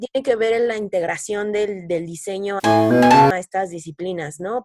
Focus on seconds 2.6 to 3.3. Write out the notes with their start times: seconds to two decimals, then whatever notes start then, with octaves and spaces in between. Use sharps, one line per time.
2.64 A2 G#5
2.90 B2
3.02 G#5
3.11 A5
3.14 C#3